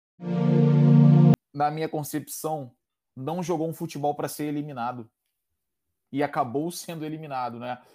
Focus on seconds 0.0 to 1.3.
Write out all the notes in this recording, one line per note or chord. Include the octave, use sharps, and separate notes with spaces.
D3 F3 A#3